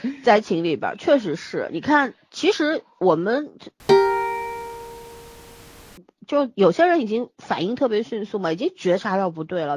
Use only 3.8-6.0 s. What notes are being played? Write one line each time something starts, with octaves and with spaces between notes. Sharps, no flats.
G4 A#4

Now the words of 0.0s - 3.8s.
灾情里边儿，确实是。你看，其实我们